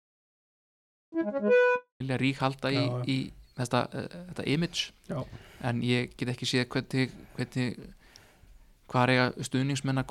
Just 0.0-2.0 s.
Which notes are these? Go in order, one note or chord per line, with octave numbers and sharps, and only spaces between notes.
E4
G#3
C#4
G#3
B4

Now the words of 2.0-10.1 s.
vilja rík halda í, í þetta, uh, þetta image Já. en ég get ekki séð hvernig, hvernig hvað er eiga stuðningsmenn að